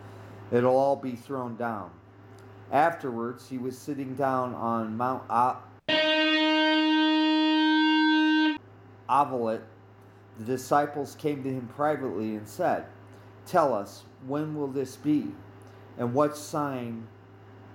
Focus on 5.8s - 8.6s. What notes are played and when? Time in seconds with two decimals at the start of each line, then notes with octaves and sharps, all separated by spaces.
5.89 D#4 D#5